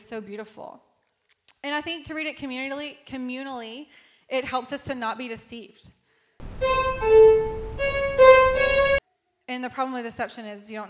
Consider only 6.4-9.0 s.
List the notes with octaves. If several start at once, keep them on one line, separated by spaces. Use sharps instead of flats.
C5
A4
C#5
C5
C#5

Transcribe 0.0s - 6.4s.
so beautiful, and I think to read it communally, communally, it helps us to not be deceived.